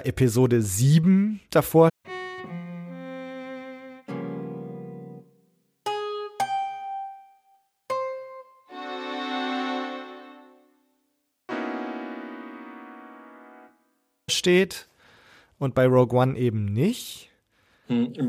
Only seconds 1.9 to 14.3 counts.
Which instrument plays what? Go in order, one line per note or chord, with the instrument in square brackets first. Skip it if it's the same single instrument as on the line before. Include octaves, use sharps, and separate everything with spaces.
[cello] F#4
F3
C4
[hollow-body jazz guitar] C#3 F3 G3 A#3 B3 C#4
[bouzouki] G#4
G5
C5
[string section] C4 D4 F#4 A4
[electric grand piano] A#3 B3 C#4 D#4 E4 F#4